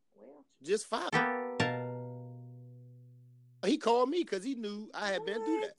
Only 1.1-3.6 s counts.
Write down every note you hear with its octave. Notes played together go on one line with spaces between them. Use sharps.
A#3 B3 G4 A4
B2 A#4 F5 A5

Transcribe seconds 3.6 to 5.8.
He called me because he knew I had been through that.